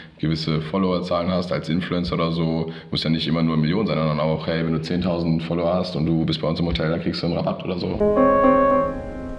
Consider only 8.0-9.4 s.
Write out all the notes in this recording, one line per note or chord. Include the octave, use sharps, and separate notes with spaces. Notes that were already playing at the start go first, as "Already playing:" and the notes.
Already playing: G#3
C4 C#5
C4
C4